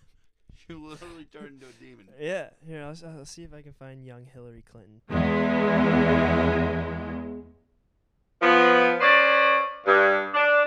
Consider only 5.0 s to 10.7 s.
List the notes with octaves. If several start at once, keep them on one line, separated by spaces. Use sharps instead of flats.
E2 G#3
F3 B3
C#4 B4 C5 D5
G2
D4